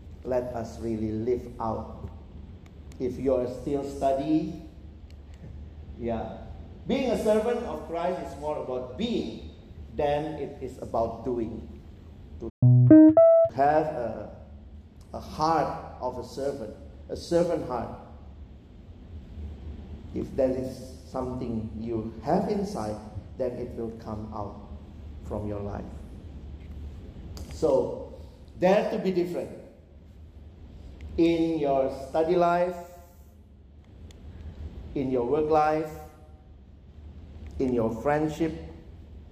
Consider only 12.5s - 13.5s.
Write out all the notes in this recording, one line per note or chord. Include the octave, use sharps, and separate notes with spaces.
B2
D#4
E5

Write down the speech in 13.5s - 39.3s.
have a, a heart of a servant, a servant heart, if there is something you have inside, then it will come out from your life. So, dare to be different. In your study life, in your work life, in your friendship,